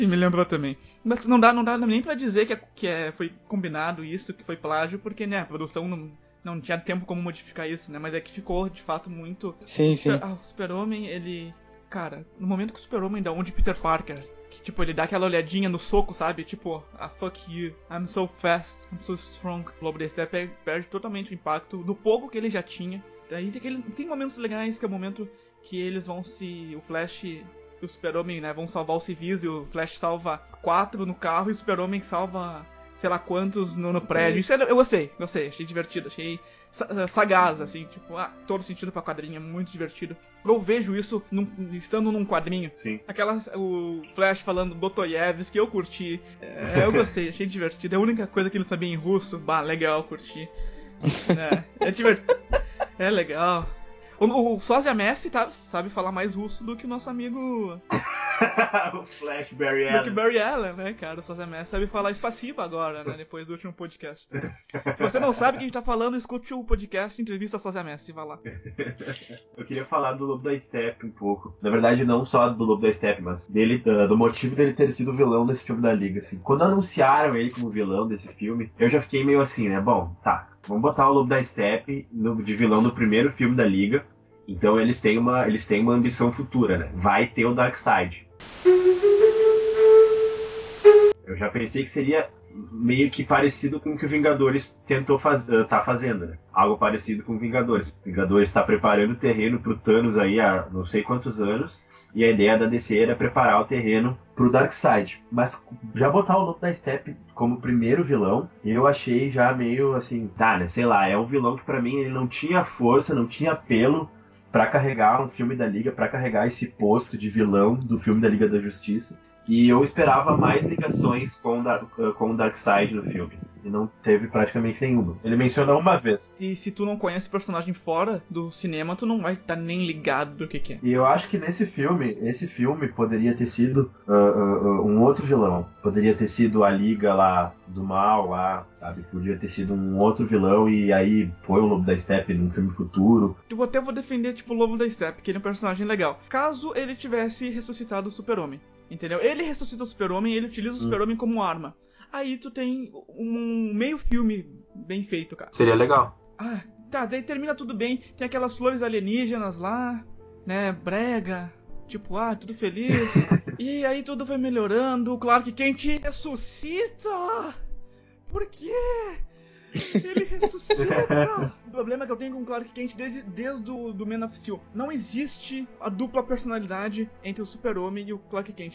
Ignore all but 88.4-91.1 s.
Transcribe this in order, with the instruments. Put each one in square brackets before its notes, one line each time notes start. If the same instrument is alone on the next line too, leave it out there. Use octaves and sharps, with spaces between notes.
[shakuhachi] F#4
F#4
G#4
A4
A4
A4
G#4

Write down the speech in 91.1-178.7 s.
Eu já pensei que seria meio que parecido com o que o Vingadores tentou faz, uh, tá fazendo, né? Algo parecido com o Vingadores. O Vingadores está preparando o terreno pro Thanos aí há não sei quantos anos. E a ideia da DC era preparar o terreno pro Darkseid. Mas já botar o Lobo da Steppe como primeiro vilão, eu achei já meio assim, tá, né? Sei lá, é um vilão que para mim ele não tinha força, não tinha apelo para carregar um filme da Liga, para carregar esse posto de vilão do filme da Liga da Justiça. E eu esperava mais ligações com, com o Darkseid no filme. E não teve praticamente nenhuma. Ele menciona uma vez. E se tu não conhece o personagem fora do cinema, tu não vai estar tá nem ligado do que, que, é. E eu acho que nesse filme, esse filme poderia ter sido uh, uh, um outro vilão. Poderia ter sido a Liga lá do Mal, lá, sabe? Podia ter sido um outro vilão e aí põe o Lobo da Steppe num filme futuro. Eu até vou defender, tipo, o Lobo da Steppe, que ele é um personagem legal. Caso ele tivesse ressuscitado o Super-Homem. Entendeu? Ele ressuscita o Super-Homem e ele utiliza o hum. Super-Homem como arma. Aí tu tem um meio filme bem feito, cara. Seria legal. Ah, tá, daí termina tudo bem. Tem aquelas flores alienígenas lá, né? Brega. Tipo, ah, tudo feliz. e aí tudo vai melhorando. O Clark Kent ressuscita! Por quê? Ele ressuscita! o problema que eu tenho com o Clark Kent desde, desde o do Man of Steel. Não existe a dupla personalidade entre o Super-Homem e o Clark Kent.